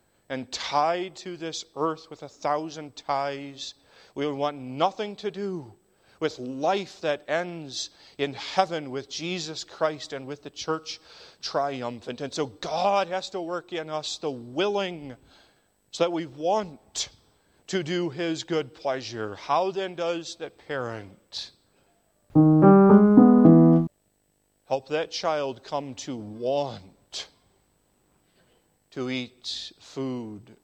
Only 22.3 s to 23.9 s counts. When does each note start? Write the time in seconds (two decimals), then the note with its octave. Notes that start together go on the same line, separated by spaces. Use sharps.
22.35 D#3
22.62 G3
22.90 G#3
23.17 B3
23.45 E3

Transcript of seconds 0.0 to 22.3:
and tied to this earth with a thousand ties we would want nothing to do with life that ends in heaven with Jesus Christ and with the church triumphant. And so God has to work in us the willing so that we want to do His good pleasure. How then does that parent